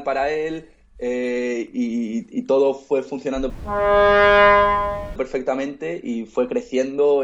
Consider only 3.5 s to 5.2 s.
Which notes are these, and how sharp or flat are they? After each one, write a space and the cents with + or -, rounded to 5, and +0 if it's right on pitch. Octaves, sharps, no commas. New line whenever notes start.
G#3 -30